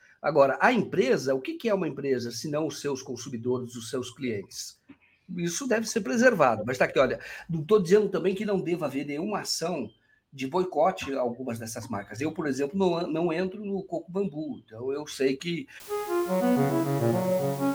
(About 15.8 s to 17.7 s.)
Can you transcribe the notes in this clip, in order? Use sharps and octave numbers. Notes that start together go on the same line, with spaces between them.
G#4
F4
F#3
B3
C#3
E4
C#3
A#2
F#3
C#3
C#4